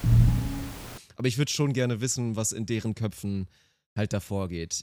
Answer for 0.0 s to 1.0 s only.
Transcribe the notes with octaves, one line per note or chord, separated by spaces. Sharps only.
A#2
B3
A3
C#4